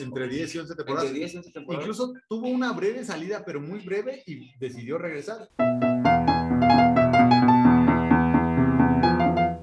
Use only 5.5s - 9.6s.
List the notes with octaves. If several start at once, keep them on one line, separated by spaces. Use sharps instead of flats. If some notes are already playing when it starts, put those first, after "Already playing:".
B2 E5
B2 E5
E2 F5
E2 G#5
B2
F5
G#5
E2 F5
B2 E5
F5
B2
G#5
B2
A5
E2
E2
E2
E2
C3
E2
F3 G#5
F5
E2
F5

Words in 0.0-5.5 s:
Entre 10 y 11 temporadas. Entre 10 y 11 temporadas. Incluso tuvo una breve salida, pero muy breve, y decidió regresar.